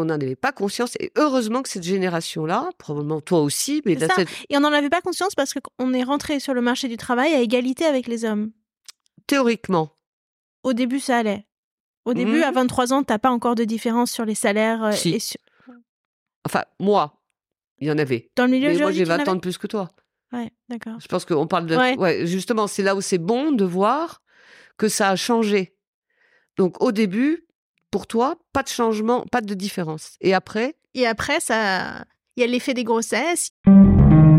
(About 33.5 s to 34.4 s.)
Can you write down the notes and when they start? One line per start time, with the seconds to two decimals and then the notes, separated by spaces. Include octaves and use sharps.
33.67 G3
33.84 F1
33.99 C#2
34.11 D#3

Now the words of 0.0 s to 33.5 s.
on n'en avait pas conscience. Et heureusement que cette génération-là, probablement toi aussi, mais là, Et on n'en avait pas conscience parce qu'on est rentré sur le marché du travail à égalité avec les hommes. Théoriquement. Au début, ça allait. Au début, à 23 mmh. ans, t'as pas encore de différence sur les salaires. Euh, et Enfin, moi, il y en avait. Dans le milieu Mais moi, j'ai 20 ans de plus que toi. Ouais, d'accord. Je pense qu'on parle de. Ouais. justement, c'est là où c'est bon de voir que ça a changé. Donc, au début, pour toi, pas de changement, pas de différence. Et après? Et après, ça. Il y a l'effet des grossesses,